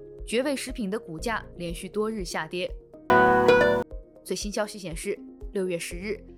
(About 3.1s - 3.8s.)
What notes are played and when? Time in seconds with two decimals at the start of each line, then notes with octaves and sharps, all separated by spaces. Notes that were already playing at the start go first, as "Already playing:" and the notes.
Already playing: A2 F#3 B3 F#4
3.48 B4
3.61 D5